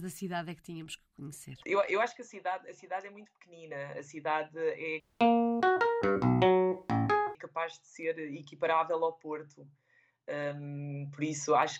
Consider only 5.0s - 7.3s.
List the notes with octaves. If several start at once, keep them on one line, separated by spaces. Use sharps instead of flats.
A#3
F#4
A#4
G2
B1
F#3
A1
G#4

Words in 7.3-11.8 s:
capaz de ser equiparável ao Porto. Um, por isso acho